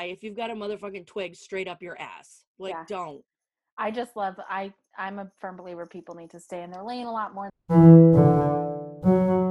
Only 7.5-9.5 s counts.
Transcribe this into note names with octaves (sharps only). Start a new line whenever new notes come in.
E3
D3
F#3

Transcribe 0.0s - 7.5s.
If you've got a motherfucking twig straight up your ass, like Yeah. don't. I just love. I I'm a firm believer people need to stay in their lane a lot more